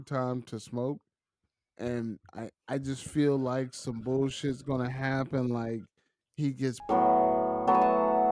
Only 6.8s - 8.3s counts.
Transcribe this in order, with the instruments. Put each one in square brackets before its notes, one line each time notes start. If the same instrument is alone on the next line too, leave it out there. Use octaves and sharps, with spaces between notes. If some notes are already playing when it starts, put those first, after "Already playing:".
Already playing: [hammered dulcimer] G#5
A2 F#3 B3
A2 F#3 B3 A5
G#5
F#5 A5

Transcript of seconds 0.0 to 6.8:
time to smoke. And I, I just feel like some bullshit's gonna happen. Like he gets